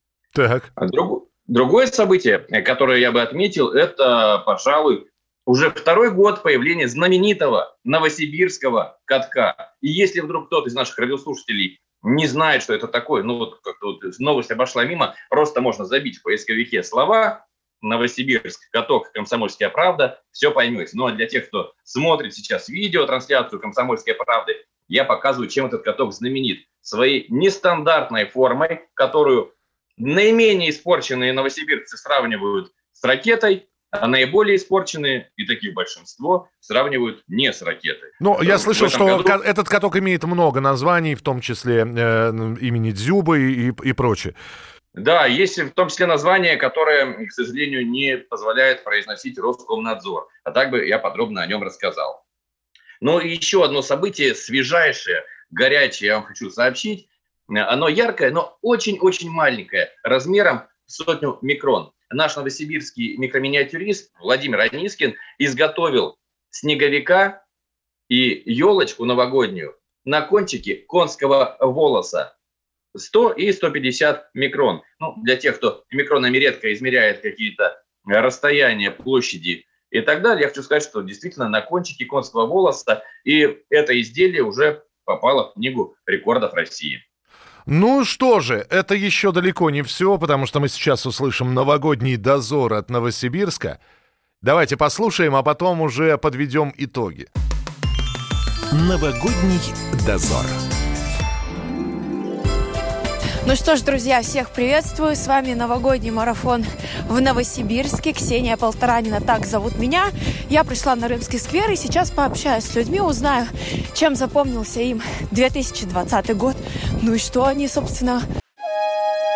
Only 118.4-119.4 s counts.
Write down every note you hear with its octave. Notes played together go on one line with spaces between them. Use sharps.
D#5 F5 G#5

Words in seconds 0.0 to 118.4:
Так. А друг, другое событие, которое я бы отметил, это, пожалуй, уже второй год появления знаменитого новосибирского катка. И если вдруг кто-то из наших радиослушателей не знает, что это такое, ну вот как вот новость обошла мимо, просто можно забить в поисковике слова Новосибирск, каток, Комсомольская правда, все поймете. Ну а для тех, кто смотрит сейчас видео, трансляцию Комсомольской правды, я показываю, чем этот каток знаменит. Своей нестандартной формой, которую наименее испорченные новосибирцы сравнивают с ракетой, а наиболее испорченные, и таких большинство, сравнивают не с ракетой. Ну, я слышал, что году... этот каток имеет много названий, в том числе э, имени Дзюбы и, и прочее. Да, есть в том числе название, которое, к сожалению, не позволяет произносить Роскомнадзор. А так бы я подробно о нем рассказал. Но еще одно событие, свежайшее, горячее, я вам хочу сообщить. Оно яркое, но очень-очень маленькое, размером сотню микрон. Наш новосибирский микроминиатюрист Владимир Анискин изготовил снеговика и елочку новогоднюю на кончике конского волоса 100 и 150 микрон. Ну, для тех, кто микронами редко измеряет какие-то расстояния, площади и так далее. Я хочу сказать, что действительно на кончике конского волоса, и это изделие уже попало в книгу рекордов России. Ну что же, это еще далеко не все, потому что мы сейчас услышим новогодний дозор от Новосибирска. Давайте послушаем, а потом уже подведем итоги. Новогодний дозор. Ну что ж, друзья, всех приветствую. С вами новогодний марафон в Новосибирске. Ксения Полторанина, так зовут меня. Я пришла на Рымский сквер и сейчас пообщаюсь с людьми, узнаю, чем запомнился им 2020 год. Ну и что они, собственно